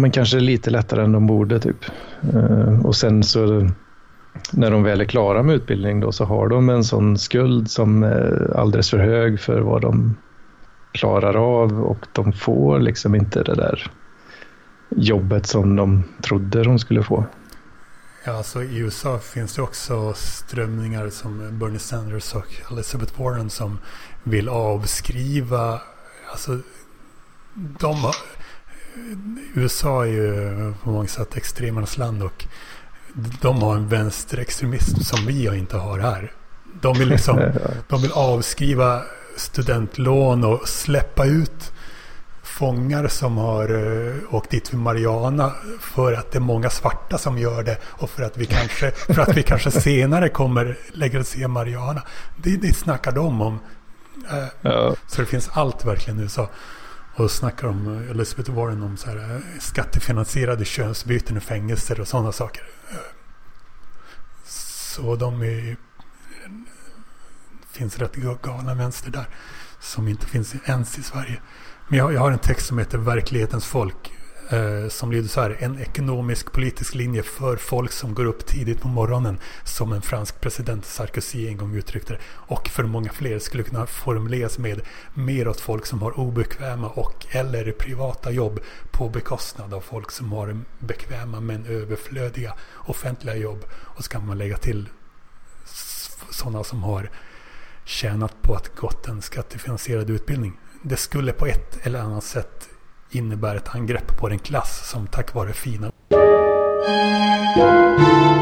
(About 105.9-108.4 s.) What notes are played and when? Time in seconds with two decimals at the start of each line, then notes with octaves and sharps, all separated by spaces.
106.11 G#4 D5 D#5
106.83 G#3 G#5 G6
107.56 F4 B4 F5
107.98 D3 E4 A4